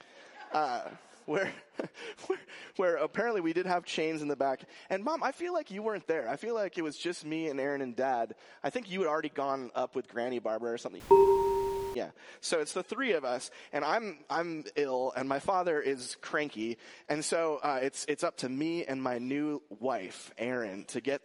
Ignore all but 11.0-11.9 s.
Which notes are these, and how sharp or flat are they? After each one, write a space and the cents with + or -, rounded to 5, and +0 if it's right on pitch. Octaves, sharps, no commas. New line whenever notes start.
G4 +0 A#5 +0